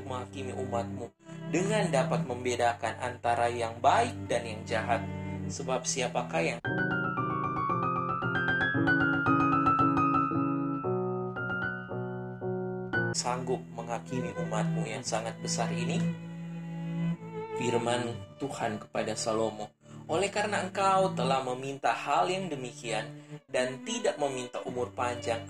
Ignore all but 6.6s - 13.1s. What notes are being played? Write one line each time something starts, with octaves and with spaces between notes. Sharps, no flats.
C3 D#3 F#3 G6
F#6
F6
E6
C3 D#3 F#3 D6
C#6
D6
C#6
C3 F3 D6
D#6
D6
E6
C3 F3 F6
G6
G6
G#6
C#3 E3
F#6
F6
F6
C#3 E3 D#6
D#6
E6
E6
C#3 E3 E6
D#6
E6
C#3 E3
B2 F#3
B2 F#3 F6
F6
F#6
B2 F#3
B2 F#3
A#2 F3 F#6